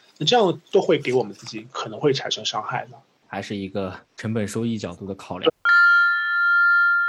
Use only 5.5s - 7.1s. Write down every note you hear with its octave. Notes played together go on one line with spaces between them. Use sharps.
F6 A6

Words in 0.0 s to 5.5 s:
那这样都会给我们自己可能会产生伤害的。还是一个成本收益角度的考量。